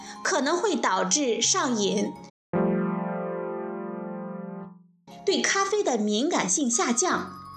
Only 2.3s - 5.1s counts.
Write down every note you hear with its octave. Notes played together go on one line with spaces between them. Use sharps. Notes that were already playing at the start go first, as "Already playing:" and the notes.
F3 G3 A3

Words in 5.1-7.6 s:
对咖啡的敏感性下降，